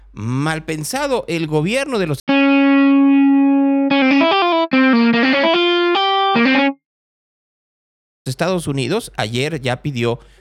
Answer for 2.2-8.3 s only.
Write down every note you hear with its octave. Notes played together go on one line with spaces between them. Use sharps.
C#4
C#4
C4
C#4
E4
G4
F4
E4
C4
A#3
A#3
C4
C#4
E4
F4
G4
A#3
C4
C#4